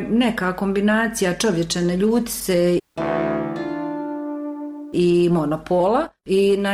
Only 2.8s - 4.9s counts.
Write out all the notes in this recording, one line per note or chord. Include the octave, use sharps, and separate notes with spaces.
D2 E3
D4 F4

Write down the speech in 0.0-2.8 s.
neka kombinacija čovječene ljutice